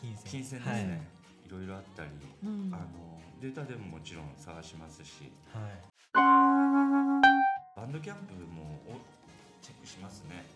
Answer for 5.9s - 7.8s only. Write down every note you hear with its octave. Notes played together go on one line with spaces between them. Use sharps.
C#4 F#5 C6 F#6
G5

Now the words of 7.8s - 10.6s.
バンドキャンプもおチェックしますね。